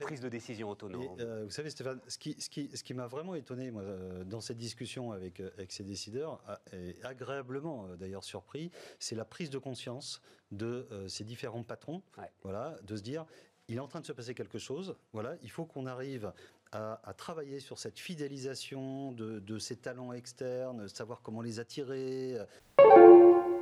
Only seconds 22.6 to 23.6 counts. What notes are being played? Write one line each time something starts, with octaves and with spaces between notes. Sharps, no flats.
C#5
A4
G5
F4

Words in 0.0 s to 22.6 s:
prise de décision autonome. Et, euh, vous savez, Stéphane, ce qui, ce qui, ce qui m'a vraiment étonné moi, euh, dans cette discussion avec, euh, avec ces décideurs, et agréablement d'ailleurs surpris, c'est la prise de conscience de euh, ces différents patrons, Ouais. voilà, de se dire, il est en train de se passer quelque chose, voilà, il faut qu'on arrive à, à travailler sur cette fidélisation de, de ces talents externes, savoir comment les attirer,